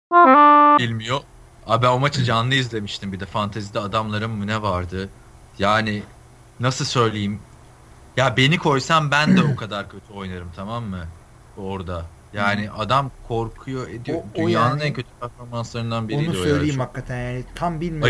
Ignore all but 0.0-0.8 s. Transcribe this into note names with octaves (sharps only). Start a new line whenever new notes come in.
F4
C4
D4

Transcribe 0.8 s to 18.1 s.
bilmiyor. Abi ben o maçı canlı izlemiştim bir de fantezide adamların mı ne vardı. Yani nasıl söyleyeyim. Ya beni koysam ben de o kadar kötü oynarım tamam mı? Orada. Yani adam korkuyor ediyor. O- o Dünyanın yani- en kötü performanslarından biriydi Onu o söyleyeyim ya. hakikaten yani tam bilmiyorum.